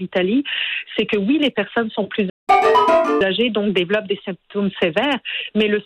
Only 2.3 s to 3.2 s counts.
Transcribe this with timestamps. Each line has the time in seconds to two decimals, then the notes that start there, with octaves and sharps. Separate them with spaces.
2.49 G4 F#5 G5
2.62 G4 A4 D5 D#5
2.75 G#4 B5
2.88 D#4 F4 E5
3.04 D4 F4 A4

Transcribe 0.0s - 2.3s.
l'Italie, c'est que oui, les personnes sont plus